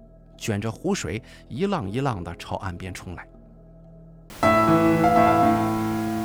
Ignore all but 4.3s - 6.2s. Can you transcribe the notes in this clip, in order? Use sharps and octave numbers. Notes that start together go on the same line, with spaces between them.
A2 E5
E3
E3
F5
A2 E5
F5
A2